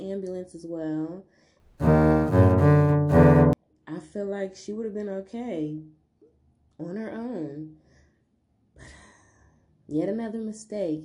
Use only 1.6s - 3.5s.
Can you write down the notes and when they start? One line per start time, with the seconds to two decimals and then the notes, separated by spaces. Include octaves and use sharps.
1.81 D#2 D#3
2.30 F#2 A2
2.59 D3
3.10 E2 D3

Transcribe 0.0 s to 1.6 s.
ambulance as well.